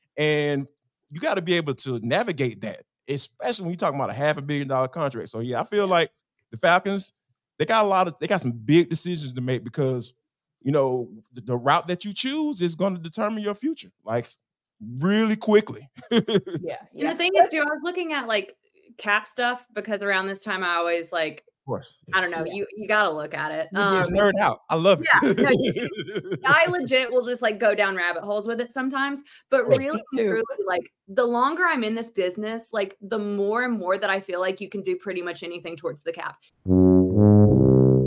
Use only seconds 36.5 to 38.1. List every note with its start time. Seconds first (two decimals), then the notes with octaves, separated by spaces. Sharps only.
36.67 F#2
37.13 G#2
37.48 C2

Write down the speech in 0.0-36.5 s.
and you got to be able to navigate that, especially when you're talking about a half a billion dollar contract. So yeah, I feel like the Falcons they got a lot of they got some big decisions to make because you know the, the route that you choose is going to determine your future. Like really quickly. yeah, yeah. And the thing is, too, I was looking at like cap stuff because around this time I always like course. I don't know. Yeah. You you got to look at it. Um, it's nerd out. I love it. Yeah, no, I legit will just like go down rabbit holes with it sometimes. But really, truly, like the longer I'm in this business, like the more and more that I feel like you can do pretty much anything towards the cap.